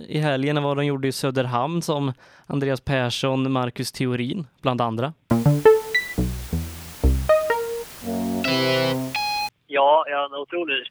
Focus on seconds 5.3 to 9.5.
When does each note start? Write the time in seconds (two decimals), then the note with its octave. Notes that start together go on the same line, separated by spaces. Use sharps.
5.31 A#2
5.46 D3
5.65 A4
5.95 B6
6.18 B1
6.53 E2
7.04 C2
7.29 D#5
7.50 A#4
8.04 F#2 A#3
8.45 C3 C4 B4 E5
9.16 G#5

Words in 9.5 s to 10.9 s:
Ja, jag har en otrolig